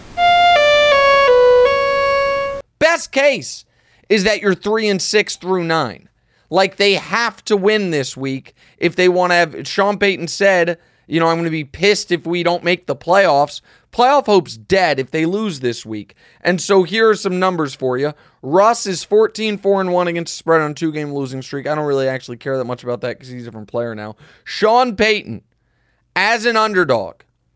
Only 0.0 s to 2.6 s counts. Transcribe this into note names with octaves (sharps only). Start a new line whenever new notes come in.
F5
D5
C#5
B4
C#5